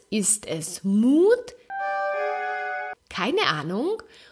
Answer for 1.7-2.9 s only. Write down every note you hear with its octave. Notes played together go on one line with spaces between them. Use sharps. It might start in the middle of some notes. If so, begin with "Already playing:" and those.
Already playing: G5
D5
G#4 F#5